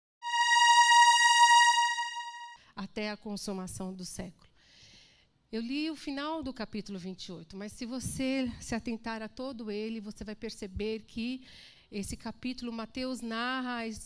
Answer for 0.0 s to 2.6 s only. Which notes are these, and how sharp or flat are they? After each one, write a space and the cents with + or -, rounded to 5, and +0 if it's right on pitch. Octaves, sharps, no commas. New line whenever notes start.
A#5 +30